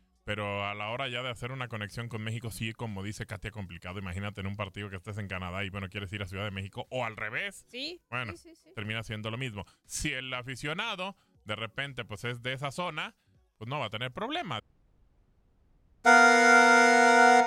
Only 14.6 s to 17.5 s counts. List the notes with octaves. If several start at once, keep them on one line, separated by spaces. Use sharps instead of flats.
B3 A#4 F5 F#5